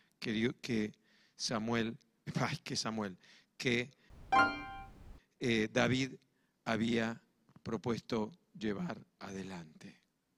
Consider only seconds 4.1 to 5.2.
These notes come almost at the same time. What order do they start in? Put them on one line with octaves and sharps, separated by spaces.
G5 C6 F6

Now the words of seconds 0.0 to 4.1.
que, que Samuel, que Samuel, que